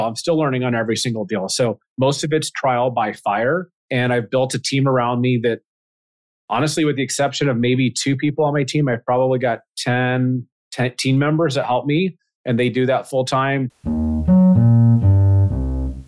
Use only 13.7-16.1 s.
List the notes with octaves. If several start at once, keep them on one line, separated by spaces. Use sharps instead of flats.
D#2
F#3
A#2
G2
C2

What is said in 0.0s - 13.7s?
I'm still learning on every single deal. So most of it's trial by fire. And I've built a team around me that honestly, with the exception of maybe two people on my team, I've probably got 10, 10 team members that help me and they do that full time.